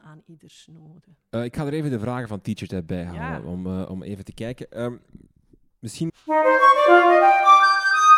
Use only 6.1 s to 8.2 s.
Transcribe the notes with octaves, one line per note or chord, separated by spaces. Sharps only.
D#4
C5
C#6
D5
F4
D#5
G5
D6
G6
G6
D#6